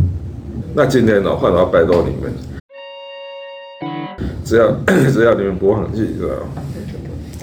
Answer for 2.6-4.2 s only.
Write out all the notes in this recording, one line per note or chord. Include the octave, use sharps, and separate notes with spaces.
C#5 A#5
D3 E3 G3 F#5 B5